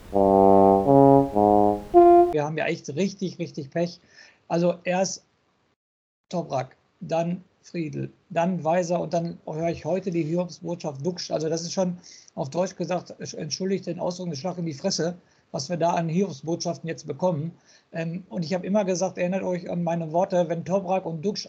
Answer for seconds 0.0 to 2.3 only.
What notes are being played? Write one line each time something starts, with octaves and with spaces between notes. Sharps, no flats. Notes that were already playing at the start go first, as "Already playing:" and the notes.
G2
C#3
G#2
F4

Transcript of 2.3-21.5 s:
Wir haben ja echt richtig, richtig Pech. Also erst Toprak, dann Friedel, dann Weiser und dann höre ich heute die Hiobsbotschaft Duxch. Also das ist schon auf Deutsch gesagt, entschuldigt den Ausdruck, eine Schlag in die Fresse, was wir da an Hiobsbotschaften jetzt bekommen. Ähm, und ich habe immer gesagt, erinnert euch an meine Worte, wenn Toprak und Duxch